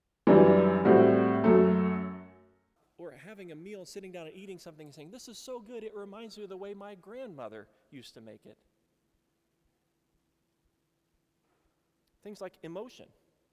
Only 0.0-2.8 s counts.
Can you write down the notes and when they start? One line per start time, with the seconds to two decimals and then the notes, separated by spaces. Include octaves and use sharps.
0.27 F#2 E3 G3 D4
0.85 A2 G3 C4 F#4
1.44 F#2 F#3 A3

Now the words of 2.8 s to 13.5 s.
or having a meal, sitting down and eating something and saying, This is so good, it reminds me of the way my grandmother used to make it. Things like emotion.